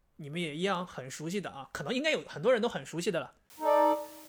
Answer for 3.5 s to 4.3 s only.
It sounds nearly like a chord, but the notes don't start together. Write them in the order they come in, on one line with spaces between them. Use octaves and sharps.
D#4 A4 D5